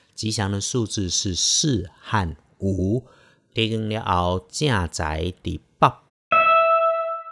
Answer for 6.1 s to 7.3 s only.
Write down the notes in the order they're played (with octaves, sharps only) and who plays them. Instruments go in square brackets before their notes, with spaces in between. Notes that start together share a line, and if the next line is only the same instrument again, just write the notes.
[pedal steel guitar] E5